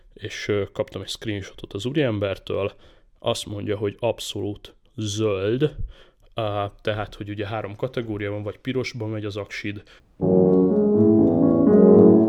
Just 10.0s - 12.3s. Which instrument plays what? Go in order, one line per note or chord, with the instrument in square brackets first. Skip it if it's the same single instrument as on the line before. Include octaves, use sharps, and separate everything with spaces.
[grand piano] A1 [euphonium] F#2
[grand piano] C#4
G#3
A2
[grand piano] A1 [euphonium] E2
[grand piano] C#4
[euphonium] F#2 [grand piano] G#3
[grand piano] A2